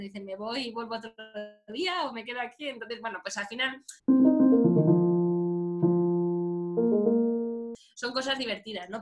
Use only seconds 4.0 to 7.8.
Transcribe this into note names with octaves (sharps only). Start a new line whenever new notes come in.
C4
C4
D#4
C4
A#3
F3
D#3
F3
F3
A#3
G#3
A#3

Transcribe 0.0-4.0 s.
Dicen, me voy y vuelvo otro día o me quedo aquí. Entonces, bueno, pues al final